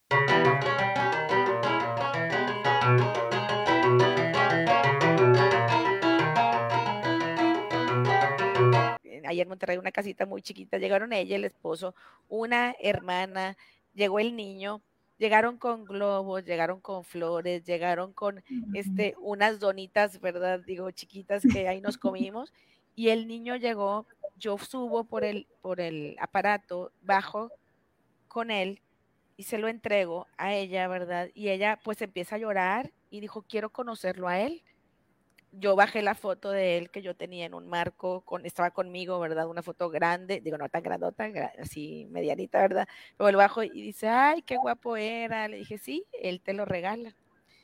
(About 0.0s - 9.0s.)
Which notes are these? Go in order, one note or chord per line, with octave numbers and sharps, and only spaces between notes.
C#3
E3 G3 B3
C#3
G#3 C#4
G3
C#4 G4
D#3
G3 B3
A#2
G#3 C#4 E4
A#2
A#3
C#4
E3
G#3 B3 G4
G#3
C#4 G#4 B4
B2
G#3 D#4
A#2
G#3 D#4 G#4
G#3
B3 E4 G4
B2
G3 B3 E4
E3
G#3 C#4 G4
E3
A#3 C#4
C#3
E3 G3
B2
G3 C#4 G#4
A#2
A#3 E4 A#4
G3
C#4 E4
D#3
A#3 C#4 G#4
A#2
A#3 E4 A#4
G#3
B3 E4
E3
A#3 E4
G#3
B3 E4
B2
G#3 B3 G4
C#3
G3 A#3
B2
A#3 C#4 E4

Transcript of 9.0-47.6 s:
ayer en Monterrey, una casita muy chiquita, llegaron ella, el esposo, una hermana, llegó el niño, llegaron con globos, llegaron con flores, llegaron con este, unas donitas, ¿verdad? Digo, chiquitas que ahí nos comimos. Y el niño llegó, yo subo por el, por el aparato, bajo con él y se lo entrego a ella, ¿verdad? Y ella pues empieza a llorar y dijo, quiero conocerlo a él yo bajé la foto de él que yo tenía en un marco, con, estaba conmigo, ¿verdad? Una foto grande, digo, no tan grandota, así medianita, ¿verdad? Pero lo bajo y dice, ay, qué guapo era. Le dije, sí, él te lo regala.